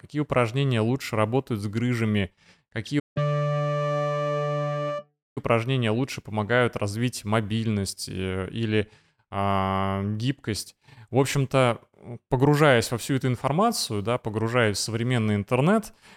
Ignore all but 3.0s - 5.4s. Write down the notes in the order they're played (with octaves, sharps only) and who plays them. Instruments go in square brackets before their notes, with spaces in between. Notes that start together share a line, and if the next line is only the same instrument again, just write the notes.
[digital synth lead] D3 [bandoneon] D5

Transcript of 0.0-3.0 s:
какие упражнения лучше работают с грыжами, какие